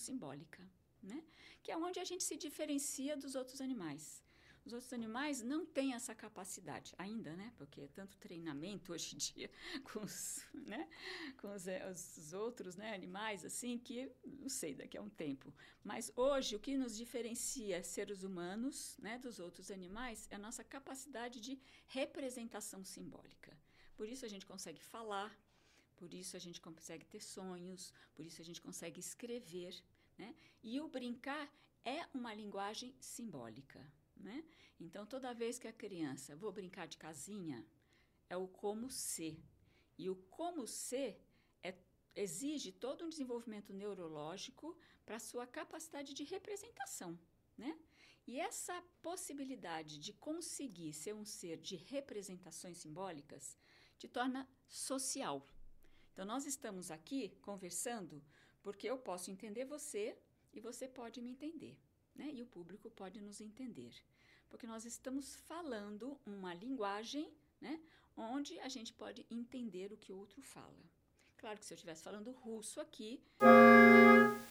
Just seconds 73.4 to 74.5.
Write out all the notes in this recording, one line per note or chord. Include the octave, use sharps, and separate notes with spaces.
C3 A#3 G#4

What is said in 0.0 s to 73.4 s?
simbólica, né? que é onde a gente se diferencia dos outros animais. Os outros animais não têm essa capacidade ainda, né? Porque é tanto treinamento hoje em dia com os, né? com os, é, os outros né? animais, assim, que não sei daqui a um tempo. Mas hoje o que nos diferencia seres humanos né? dos outros animais é a nossa capacidade de representação simbólica. Por isso a gente consegue falar, por isso a gente consegue ter sonhos, por isso a gente consegue escrever. Né? E o brincar é uma linguagem simbólica. Né? Então, toda vez que a criança, vou brincar de casinha, é o como ser. E o como ser é, exige todo um desenvolvimento neurológico para sua capacidade de representação. Né? E essa possibilidade de conseguir ser um ser de representações simbólicas te torna social. Então, nós estamos aqui conversando porque eu posso entender você e você pode me entender né? e o público pode nos entender. Porque nós estamos falando uma linguagem né? onde a gente pode entender o que o outro fala. Claro que se eu estivesse falando russo aqui,